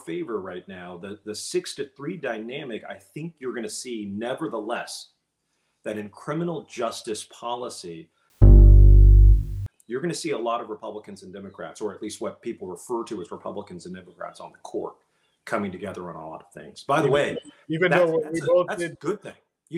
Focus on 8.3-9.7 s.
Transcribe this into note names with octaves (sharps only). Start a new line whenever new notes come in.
G1